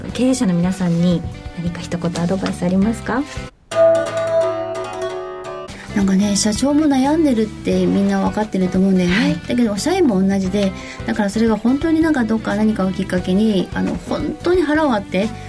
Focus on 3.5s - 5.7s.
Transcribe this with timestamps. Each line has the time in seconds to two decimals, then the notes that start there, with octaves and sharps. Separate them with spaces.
3.71 A2 E3 G#3 E4
3.95 D4
4.06 A2 E3 G#3 E4
4.17 D4
4.27 E4
4.41 A2 F#3 A3
4.75 A2 F#3 A3 E4
4.84 C#4
4.93 E4
5.02 F#4
5.09 D3 F#3 A3 G#4
5.44 D3 F#3 A3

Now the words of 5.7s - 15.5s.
なんかね社長も悩んでるってみんな分かってると思うんだよね、はい、だけど社員も同じでだからそれが本当になんかどっか何かをきっかけにあの本当に腹を割って